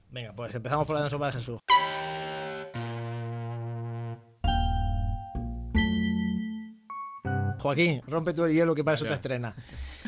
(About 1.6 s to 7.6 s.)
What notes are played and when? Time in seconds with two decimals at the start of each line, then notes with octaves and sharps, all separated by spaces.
1.70 G4 C#5 G5 B5
2.75 A#2
4.44 D#1 G2 F5 G5
5.35 A#1
5.75 F2 F#3 A3 B6 G7
6.90 C#6
7.25 G2 C3 F#5 F#6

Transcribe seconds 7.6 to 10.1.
Joaquín, rompe tú el hielo que para eso te estrena.